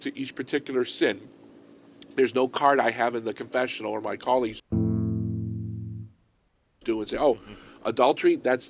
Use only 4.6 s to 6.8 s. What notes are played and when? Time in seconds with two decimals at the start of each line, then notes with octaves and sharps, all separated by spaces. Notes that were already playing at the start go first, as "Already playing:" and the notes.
4.72 F2 A2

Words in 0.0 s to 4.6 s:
to each particular sin? There's no card I have in the confessional or my colleagues